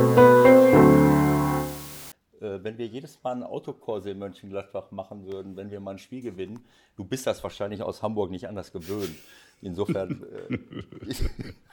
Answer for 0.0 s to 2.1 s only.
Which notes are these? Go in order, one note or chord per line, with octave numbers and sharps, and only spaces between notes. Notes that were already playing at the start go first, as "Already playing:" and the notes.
Already playing: B2 A3 C4
B3 B4
C4 C5
D2 D3 F#3 A3 C4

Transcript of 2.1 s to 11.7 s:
äh, wenn wir jedes Mal einen Autokorso in Mönchengladbach machen würden, wenn wir mal ein Spiel gewinnen, du bist das wahrscheinlich aus Hamburg nicht anders gewöhnt. Insofern,